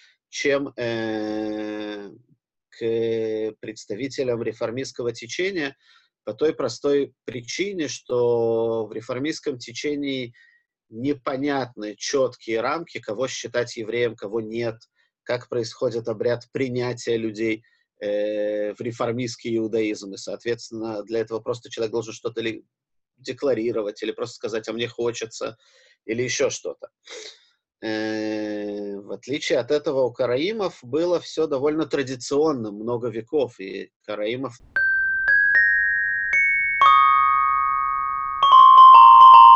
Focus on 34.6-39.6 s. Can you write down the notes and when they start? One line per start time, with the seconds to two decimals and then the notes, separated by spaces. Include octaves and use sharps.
34.76 G6
35.28 G#6
35.55 A#6
36.33 C#7
36.81 C#6
36.86 D#6
38.43 C#6
38.52 C6
38.59 C#6
38.78 C6
38.94 A#5
39.21 C6
39.34 A#5